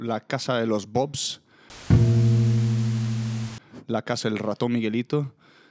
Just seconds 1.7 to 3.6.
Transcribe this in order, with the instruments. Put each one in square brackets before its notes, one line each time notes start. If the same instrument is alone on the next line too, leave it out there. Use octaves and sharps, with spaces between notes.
[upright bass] A#2 A3